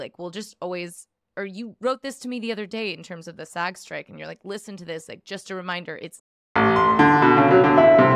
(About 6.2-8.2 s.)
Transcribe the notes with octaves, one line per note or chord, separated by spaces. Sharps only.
A1
C6
D3
B2
C#3
F#3
D3
E4
C3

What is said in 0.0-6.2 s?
Like we'll just always or you wrote this to me the other day in terms of the SAG strike and you're like listen to this like just a reminder it's